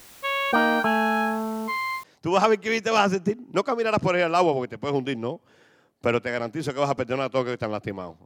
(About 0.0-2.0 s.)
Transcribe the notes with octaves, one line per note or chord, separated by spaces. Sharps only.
C#5
A#3 D#4 G5
A3 G#5
C6